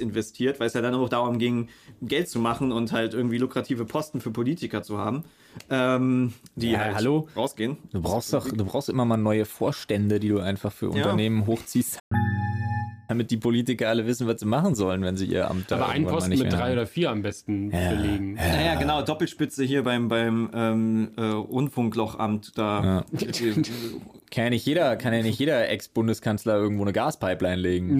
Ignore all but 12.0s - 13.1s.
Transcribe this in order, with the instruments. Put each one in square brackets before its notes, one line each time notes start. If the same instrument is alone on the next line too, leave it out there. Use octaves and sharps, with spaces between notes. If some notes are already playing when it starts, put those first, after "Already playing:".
[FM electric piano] G2 A#2 G#5 A6